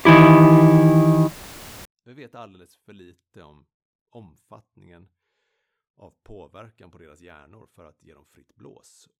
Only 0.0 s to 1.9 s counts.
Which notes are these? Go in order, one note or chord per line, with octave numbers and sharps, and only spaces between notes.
D#3 E3 E4 G4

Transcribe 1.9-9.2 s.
vi vet alldeles för lite om omfattningen av påverkan på deras hjärnor för att ge dem fritt blås.